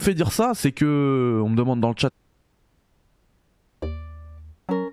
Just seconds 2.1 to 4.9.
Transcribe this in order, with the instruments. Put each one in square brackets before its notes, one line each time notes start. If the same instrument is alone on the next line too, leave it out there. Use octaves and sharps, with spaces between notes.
[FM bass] D#2 [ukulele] D5
[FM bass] F#3 [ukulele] C#4 A#4